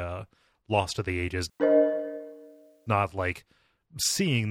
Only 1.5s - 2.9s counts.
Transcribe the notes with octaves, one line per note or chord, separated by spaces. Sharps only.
D4 A#4 C5 D#5